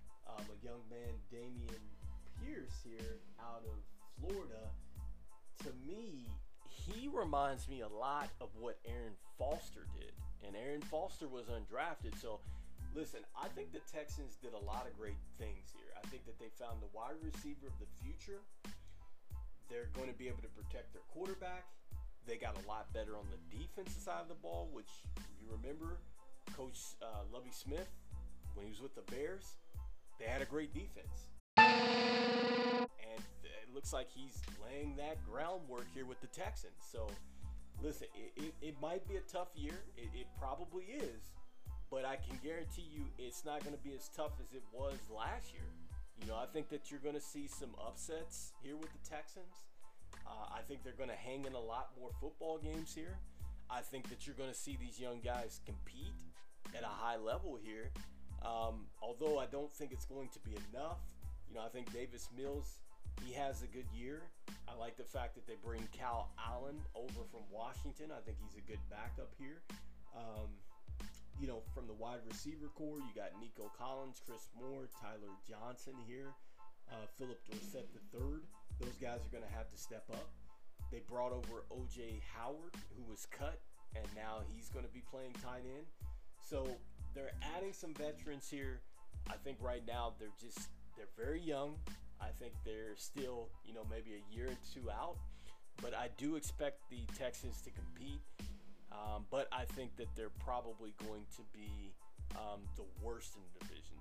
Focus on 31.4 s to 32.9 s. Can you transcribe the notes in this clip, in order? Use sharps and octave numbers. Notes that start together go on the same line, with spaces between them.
A#3 B3 A5